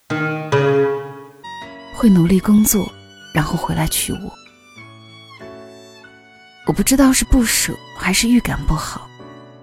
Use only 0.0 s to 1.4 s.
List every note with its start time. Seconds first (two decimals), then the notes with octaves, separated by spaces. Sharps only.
0.10 D#3
0.52 C#3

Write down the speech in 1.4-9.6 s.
会努力工作。然后回来娶我，我不知道是不舍还是预感不好，